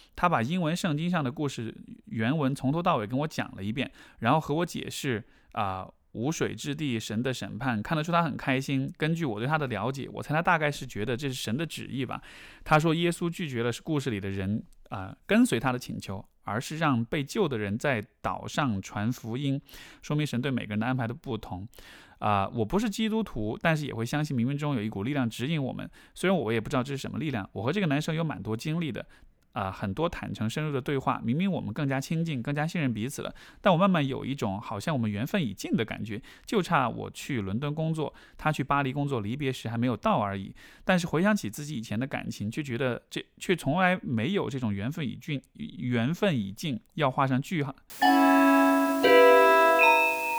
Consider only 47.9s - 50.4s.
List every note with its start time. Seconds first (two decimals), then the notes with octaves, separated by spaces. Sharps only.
48.02 C#4 E4 F#5 G#5 A6
49.03 E4 G4 B4 F5
49.79 A#5 D#7 E7